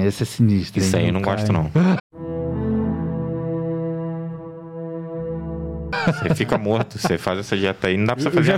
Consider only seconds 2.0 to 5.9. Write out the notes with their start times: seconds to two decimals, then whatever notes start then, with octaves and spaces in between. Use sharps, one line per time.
2.15 E2 C3 E3
2.53 A3
2.90 E3
4.38 E3
5.12 D2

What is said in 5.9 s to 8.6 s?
Você fica morto, você faz essa dieta aí, não dá pra você Eu fazer já